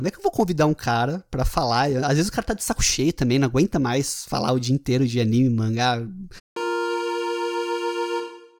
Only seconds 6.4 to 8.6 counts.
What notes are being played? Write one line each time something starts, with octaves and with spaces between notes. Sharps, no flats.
F4 A#4 A#5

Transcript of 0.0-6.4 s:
Como é que eu vou convidar um cara para falar? Às vezes o cara tá de saco cheio também, não aguenta mais falar o dia inteiro de anime, mangá.